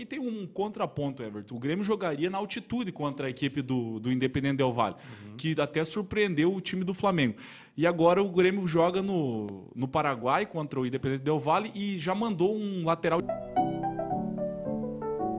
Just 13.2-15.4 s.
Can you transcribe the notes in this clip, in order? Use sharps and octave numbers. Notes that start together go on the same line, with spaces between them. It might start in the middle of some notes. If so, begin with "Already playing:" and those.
Already playing: B2 G3
E5
C3 E3 G3 F#5
G5
E5
D3 F#3 A3 F#5
D5
D3 A3 C5
B4
A4
A2 G3 F#4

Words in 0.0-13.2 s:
aí tem um contraponto, Everton. O Grêmio jogaria na altitude contra a equipe do, do Independente Del Valle, uhum. que até surpreendeu o time do Flamengo. E agora o Grêmio joga no, no Paraguai contra o Independente Del Valle e já mandou um lateral